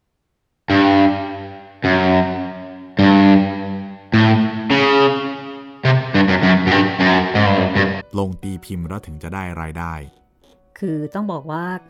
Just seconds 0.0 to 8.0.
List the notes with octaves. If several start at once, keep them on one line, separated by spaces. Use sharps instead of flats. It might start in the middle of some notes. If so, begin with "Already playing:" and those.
G2
F#2
G2
A2
C#3
C3
G2
F#2
F#2
F#2
G2
F#2
G#2
G2
F#2
G2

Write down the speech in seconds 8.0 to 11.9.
ลงตีพิมพ์แล้วถึงจะได้รายได้คือต้องบอกว่า